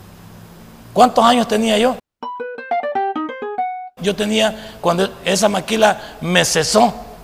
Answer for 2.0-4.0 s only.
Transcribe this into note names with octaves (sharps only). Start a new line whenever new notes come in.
B5
B4
C5
F5
D5
G4
D#4
C5
G#4
F#5